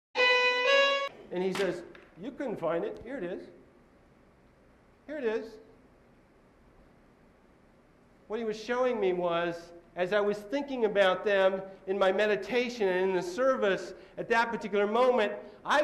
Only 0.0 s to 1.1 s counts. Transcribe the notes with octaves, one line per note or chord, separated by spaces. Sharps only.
B4
C#5